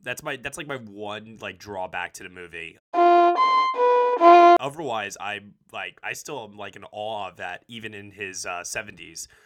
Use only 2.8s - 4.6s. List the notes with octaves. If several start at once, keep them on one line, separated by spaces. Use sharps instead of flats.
F4
C6
B4
F4